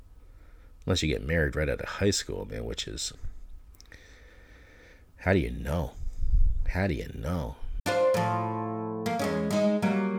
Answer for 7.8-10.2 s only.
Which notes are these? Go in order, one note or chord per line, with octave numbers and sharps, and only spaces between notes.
D4 F4 C5
A2 F3
A#3
E2 G#3 C#4
G#3 D#4
F#3 G3 A#3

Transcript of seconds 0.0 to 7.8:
unless you get married right out of high school, man. Which is, how do you know? How do you know?